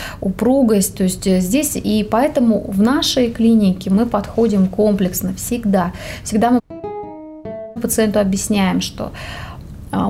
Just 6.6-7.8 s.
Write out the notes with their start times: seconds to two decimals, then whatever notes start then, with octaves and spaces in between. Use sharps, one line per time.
6.70 E4
6.84 G#4
7.03 D#4
7.45 A3